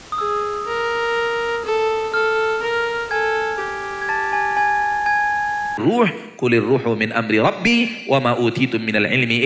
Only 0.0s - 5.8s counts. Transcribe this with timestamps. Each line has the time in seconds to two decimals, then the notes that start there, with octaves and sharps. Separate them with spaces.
0.12 D#6
0.18 G#4 E6
0.67 A#4
1.65 A4
2.13 A4 F6
2.62 A#4
3.11 A4 G#5 G#6
3.60 G4
4.02 G#6
4.09 A5 A6
4.33 G#5 G#6
4.57 G#5 G#6
5.06 G#5 G#6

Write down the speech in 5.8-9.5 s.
ruh, kulir ruhu min amri rabbi wa ma utitum minal ilmi